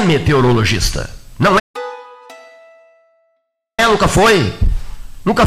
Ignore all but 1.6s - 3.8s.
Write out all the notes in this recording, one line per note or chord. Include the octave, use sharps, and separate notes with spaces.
B4 G#5 A5 D#6
E5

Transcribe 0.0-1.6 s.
meteorologista. Não